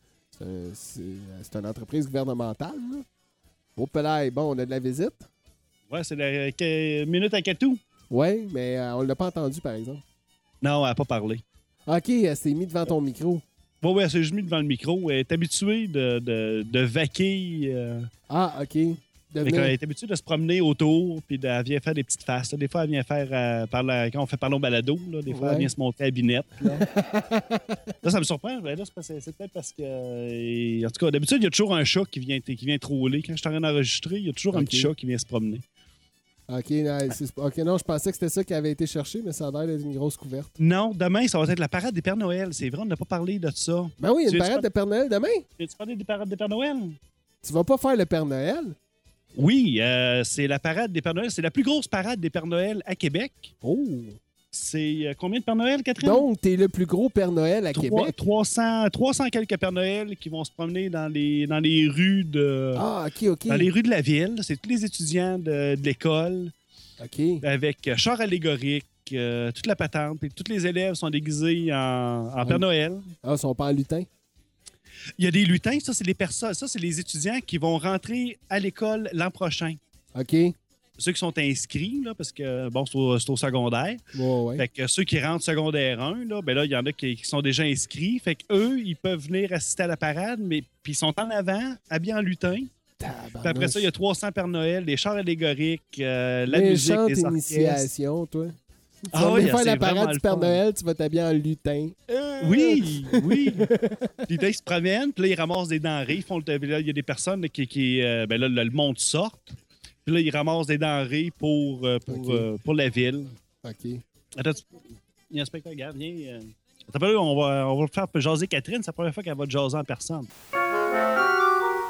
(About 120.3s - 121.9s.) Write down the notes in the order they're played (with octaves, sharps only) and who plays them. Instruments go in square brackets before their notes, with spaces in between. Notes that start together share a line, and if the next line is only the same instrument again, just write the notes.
[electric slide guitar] F4 C#5
[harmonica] G#3
A3 C4
[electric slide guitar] F#4 G4 [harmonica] F6
[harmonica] D6
A#4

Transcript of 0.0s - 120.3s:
un- une entreprise gouvernementale. Là. Au Pelay, bon, on a de la visite. Ouais, c'est la minute à Catou. Oui, mais euh, on l'a pas entendu, par exemple. Non, elle n'a pas parlé. OK, elle s'est mise devant ton micro. Ouais, ouais, elle s'est juste mis devant le micro. Elle est habituée de, de, de vaquer. euh, Ah, OK. Devenir- qu'elle est habituée de se promener autour, puis de- elle vient faire des petites faces. là. Des fois, elle vient faire, euh, par la- quand on fait parlons balado, là, des fois, Ouais. elle vient se monter à binette. Là, Là, ça me surprend. Ben là, c'est peut-être parce que. euh, en tout cas, d'habitude, il y a toujours un chat qui vient, qui vient troller. Quand je suis en train d'enregistrer, il y a toujours un petit chat qui vient se promener. OK, non, c'est- OK, non, je pensais que c'était ça qui avait été cherché, mais ça a l'air d'être une grosse couverte. Non, demain, ça va être la parade des Pères Noël. C'est vrai, on n'a pas parlé de ça. Ben oui, il y a Tu une parade pas- de Père Noël demain? Tu parlé des parades des Pères Noël? Tu vas pas faire le Père Noël? Oui, euh, c'est la parade des Pères Noël. C'est la plus grosse parade des Pères Noël à Québec. Oh! C'est euh, combien de Pères Noël, Catherine? Donc, t'es le plus gros Père Noël à Trois- Québec? 300, 300 quelques Pères Noël qui vont se promener dans les, dans les rues de Ah, OK, OK. dans les rues de la ville. C'est tous les étudiants de, de l'école OK. avec euh, char allégorique, euh, toute la patente. Puis tous les élèves sont déguisés en, en Père Oui. Noël. Ah, ils sont pas en lutin? Il y a des lutins, ça c'est les personnes, ça c'est les étudiants qui vont rentrer à l'école l'an prochain. OK. Ceux qui sont inscrits, là, parce que bon, c'est au, secondaire. Ouais. Fait que ceux qui rentrent secondaire 1, là, ben là, il y en a qui, qui sont déjà inscrits. Fait que eux, ils peuvent venir assister à la parade, mais puis ils sont en avant, habillés en lutin. Puis après ça, il y a 300 Pères Noël, des chars allégoriques, euh, la musique, les initiation, toi. Tu Ah vas oui, faire la parade du Père. Noël, tu vas t'habiller en lutin. Oui, oui. puis là, ils se promènent, puis là, ils ramassent des denrées. Ils font le- là, il y a des personnes qui, qui euh, ben là, le, le monde sort. Puis là, ils ramassent des denrées pour, euh, pour, euh, pour la ville. OK. Attends, tu- il y a un regarde, viens. euh. Attends, pas là, on va, on va faire jaser Catherine. C'est la première fois qu'elle va te jaser en personne.